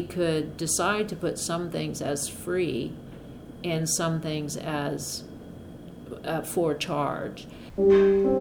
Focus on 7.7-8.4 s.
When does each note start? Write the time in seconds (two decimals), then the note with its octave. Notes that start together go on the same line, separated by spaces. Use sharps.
7.78 G3
8.24 C4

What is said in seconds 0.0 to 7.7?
could decide to put some things as free and some things as uh, for charge.